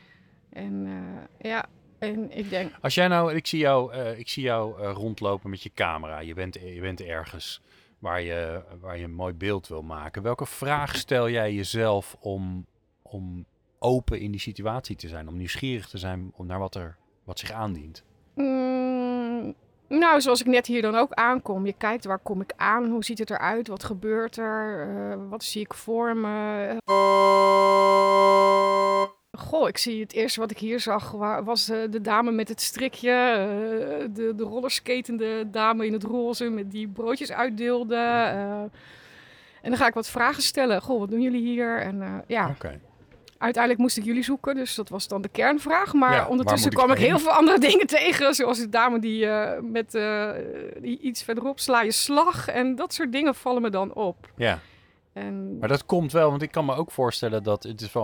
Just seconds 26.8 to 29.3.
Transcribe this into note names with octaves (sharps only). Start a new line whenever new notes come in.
G3 C6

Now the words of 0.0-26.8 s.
En eh, ja, en ik denk, Als jij nou, ik zie jou, ik zie jou rondlopen met je camera. Je bent, je bent ergens waar je, waar je een mooi beeld wil maken. Welke vraag stel jij jezelf om, om open in die situatie te zijn? Om nieuwsgierig te zijn om naar wat, er, wat zich aandient? Mm, nou, zoals ik net hier dan ook aankom. Je kijkt waar kom ik aan, hoe ziet het eruit, wat gebeurt er, eh, wat zie ik voor me.